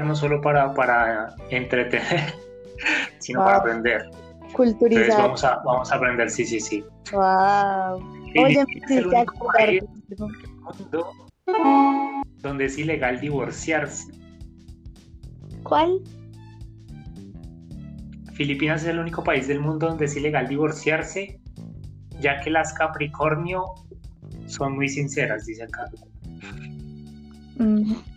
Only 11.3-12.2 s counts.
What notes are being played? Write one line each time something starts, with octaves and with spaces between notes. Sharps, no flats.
F#4
A4
E4
C#4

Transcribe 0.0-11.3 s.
no solo para, para entretener, sino para aprender. Culturizar. Entonces vamos a, vamos a aprender, sí, sí, sí. Wow. Oye, es el único país mundo